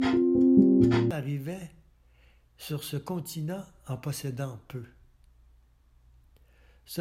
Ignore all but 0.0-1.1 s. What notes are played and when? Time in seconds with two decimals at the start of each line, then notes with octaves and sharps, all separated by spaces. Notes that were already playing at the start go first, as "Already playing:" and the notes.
Already playing: C4
0.13 F4
0.35 C4
0.57 G3
0.80 A#2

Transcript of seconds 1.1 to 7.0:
arrivaient sur ce continent en possédant peu. Ce